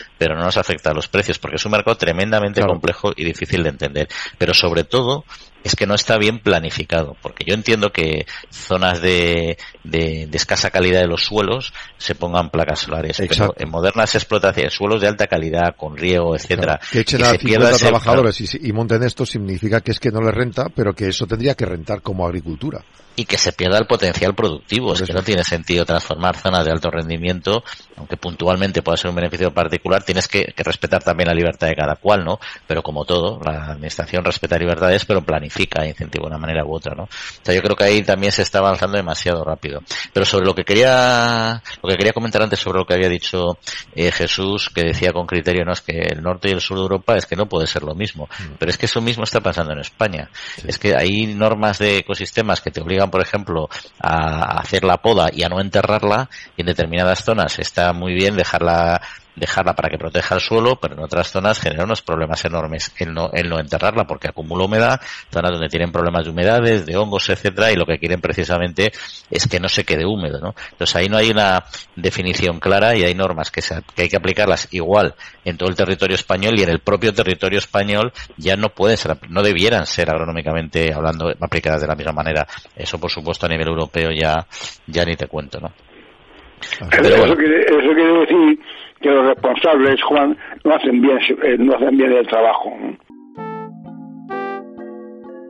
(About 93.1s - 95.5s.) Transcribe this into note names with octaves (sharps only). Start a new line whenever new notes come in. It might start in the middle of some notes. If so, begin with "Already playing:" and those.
Already playing: B3 D4
E3 A3 C4 A4
E3 A3 C4
A3 C4 F4 G4 B4 D5
A3 C4 F4 B4 D5
C4 F4 C5